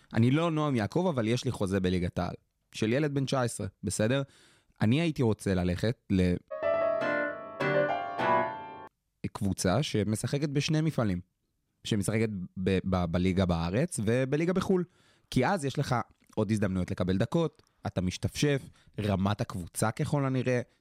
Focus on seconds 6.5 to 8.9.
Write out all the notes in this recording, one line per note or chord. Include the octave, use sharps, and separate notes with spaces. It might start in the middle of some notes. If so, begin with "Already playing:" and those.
Already playing: C#5 D#5
D5 E5
E5
C#5 D#5
F3 A#3 D4
D3 F#3 A#3 D4 G4 C#5
C5 D5
F5 G5
A#2 F#3 B3 E4 G5 A5